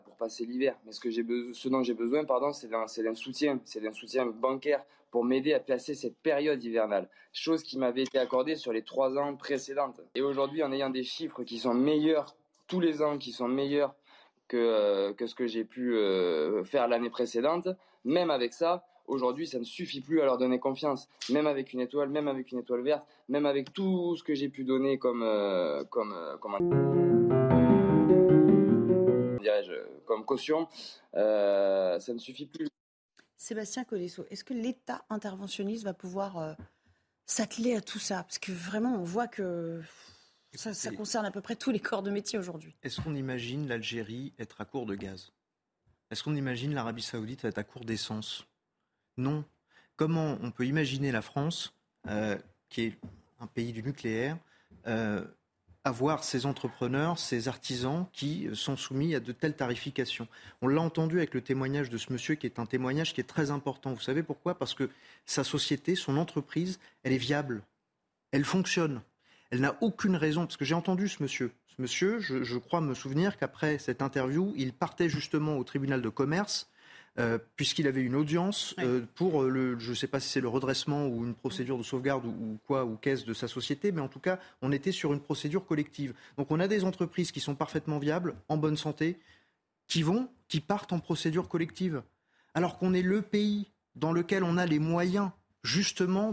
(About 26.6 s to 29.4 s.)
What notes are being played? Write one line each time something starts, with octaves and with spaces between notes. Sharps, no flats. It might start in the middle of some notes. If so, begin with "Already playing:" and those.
Already playing: F3
C#3
F3
A#2
C3
E2
G3
D#3
F#3
D#3
G3
A#2
F#3
B2